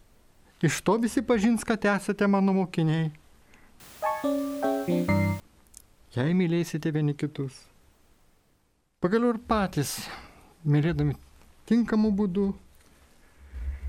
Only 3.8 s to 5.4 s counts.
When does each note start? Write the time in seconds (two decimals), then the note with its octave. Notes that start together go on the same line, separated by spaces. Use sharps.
4.02 D#5 G#5 A5 C#6
4.24 C#4 D5
4.63 C#4 G#4 C#5 E5 G5
4.88 F3 C4 D4
5.08 G2 E3 D5 A#5 C7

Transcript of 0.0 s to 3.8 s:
Iš to visi pažins, kad esate mano mokiniai,